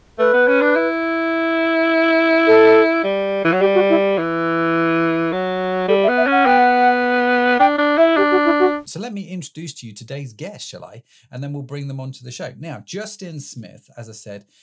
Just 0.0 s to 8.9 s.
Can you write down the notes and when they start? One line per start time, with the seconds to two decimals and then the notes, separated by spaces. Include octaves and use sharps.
0.19 A3 B4
0.33 B3
0.48 C#4
0.61 D4
0.75 E4
2.47 A4
3.04 G3
3.45 E3
3.52 F#3
3.60 G3 G4
3.74 F#4
3.89 E4
4.18 E3
5.32 F#3
5.88 G3 A4
6.03 E5
6.08 B3
6.17 E5
6.27 C#4
6.32 F#5
6.45 B3 G5
6.59 F#5
7.60 D4 G5
7.78 D4
7.98 E4 E5
8.16 D4 G4
8.31 F#4
8.45 E4
8.59 F#4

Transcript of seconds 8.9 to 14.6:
So let me introduce to you today's guest, shall I? And then we'll bring them onto the show. Now, Justin Smith, as I said,